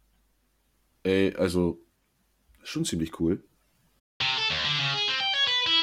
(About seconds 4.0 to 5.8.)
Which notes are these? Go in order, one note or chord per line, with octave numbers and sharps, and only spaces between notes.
C3
A4
D#2
D3
C#3
G#4
C4
G5
C#5
B4
E4